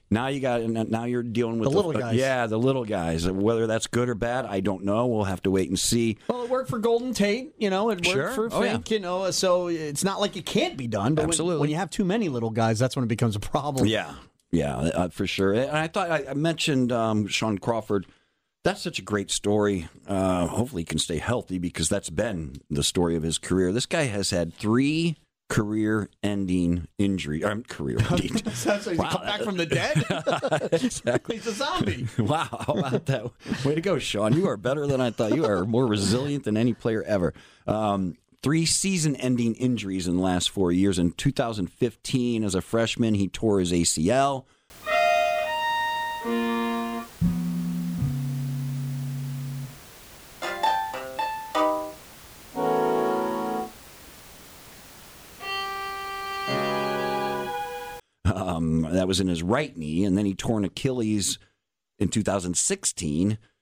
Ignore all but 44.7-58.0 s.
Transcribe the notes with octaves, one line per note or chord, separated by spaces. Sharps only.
D#5 F5
A#5
A#3 F4
F3 F#3 B3
C#3 B3
G3 F4 F5
G5 A5
C3
A5
D#4 G4 B4
E3 A3 B3 C#4 F#4 A#4
G4
C#3 F#3 G#3 B4 G#5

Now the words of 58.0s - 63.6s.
Um, that was in his right knee. And then he tore an Achilles in 2016.